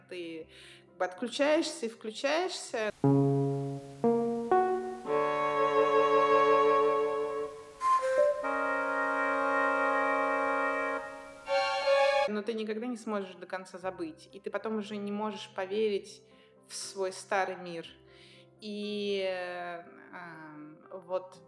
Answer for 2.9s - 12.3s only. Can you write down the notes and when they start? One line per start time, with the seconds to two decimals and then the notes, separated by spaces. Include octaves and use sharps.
3.04 C#3
4.04 A#3
4.51 F#4
5.06 D3 C#5
7.82 C6
8.01 C5
8.18 D5
8.43 C#4 A#4 C5 D#5
11.46 C#5 G5 A5 F6
11.85 C#5 D5 G#5